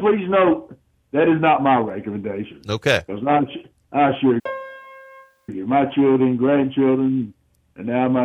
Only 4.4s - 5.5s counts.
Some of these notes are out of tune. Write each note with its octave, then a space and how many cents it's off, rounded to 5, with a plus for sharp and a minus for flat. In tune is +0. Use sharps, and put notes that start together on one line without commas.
C5 +30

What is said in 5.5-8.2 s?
you, my children, grandchildren, and now my